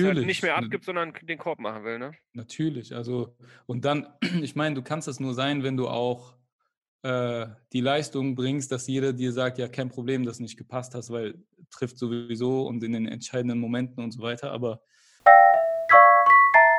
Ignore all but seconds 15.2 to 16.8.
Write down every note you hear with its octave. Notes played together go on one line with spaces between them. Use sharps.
D5 F5 G5 E6 A#6
E5
D5 F5 C#6 E6 G#6 B6
C#6 B6
E5 A5 A#5 A6 C7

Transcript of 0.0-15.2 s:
er natürlich. nicht mehr abgibt, sondern den Korb machen will, ne? Natürlich, also und dann, ich meine, du kannst das nur sein, wenn du auch äh, die Leistung bringst, dass jeder dir sagt, ja, kein Problem, dass nicht gepasst hast, weil trifft sowieso und in den entscheidenden Momenten und so weiter, aber